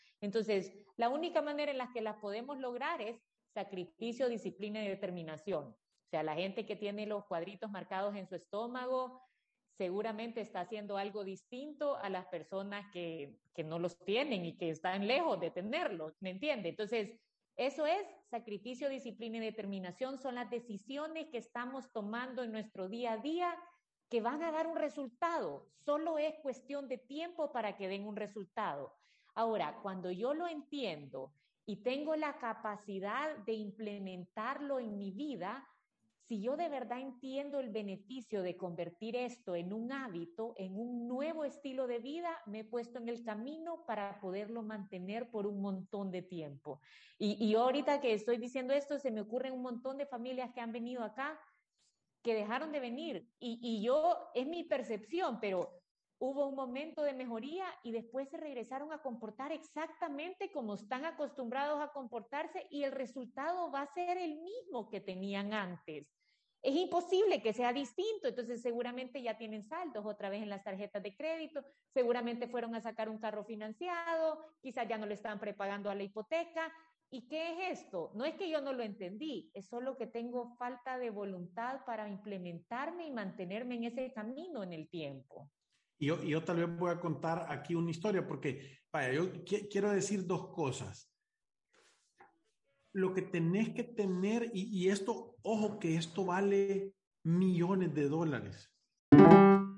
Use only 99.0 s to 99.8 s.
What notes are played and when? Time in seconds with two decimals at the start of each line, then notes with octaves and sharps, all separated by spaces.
99.12 D3
99.18 G3
99.25 E3
99.31 G3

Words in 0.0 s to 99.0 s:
Entonces, la única manera en la que las podemos lograr es sacrificio, disciplina y determinación. O sea, la gente que tiene los cuadritos marcados en su estómago, seguramente está haciendo algo distinto a las personas que, que no los tienen y que están lejos de tenerlos, ¿me entiende? Entonces, eso es sacrificio, disciplina y determinación, son las decisiones que estamos tomando en nuestro día a día que van a dar un resultado. Solo es cuestión de tiempo para que den un resultado. Ahora, cuando yo lo entiendo y tengo la capacidad de implementarlo en mi vida, si yo de verdad entiendo el beneficio de convertir esto en un hábito, en un nuevo estilo de vida, me he puesto en el camino para poderlo mantener por un montón de tiempo. Y, ahorita que estoy diciendo esto, se me ocurren un montón de familias que han venido acá que dejaron de venir. Y, y yo, es mi percepción, pero hubo un momento de mejoría y después se regresaron a comportar exactamente como están acostumbrados a comportarse y el resultado va a ser el mismo que tenían antes. Es imposible que sea distinto, entonces seguramente ya tienen saldos otra vez en las tarjetas de crédito, seguramente fueron a sacar un carro financiado, quizás ya no le están prepagando a la hipoteca. ¿Y qué es esto? No es que yo no lo entendí, es solo que tengo falta de voluntad para implementarme y mantenerme en ese camino en el tiempo. Y yo, tal vez voy a contar aquí una historia, porque, vaya, yo quiero decir dos cosas. Lo que tenés que tener, y, y, esto, ojo, que esto vale millones de dólares.